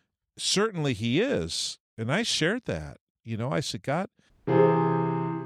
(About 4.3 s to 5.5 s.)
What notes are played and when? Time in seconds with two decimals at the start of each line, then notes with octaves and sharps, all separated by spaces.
4.47 C3 E3 G#4 C5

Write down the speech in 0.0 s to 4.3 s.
Certainly, He is, and I shared that. You know, I said, God,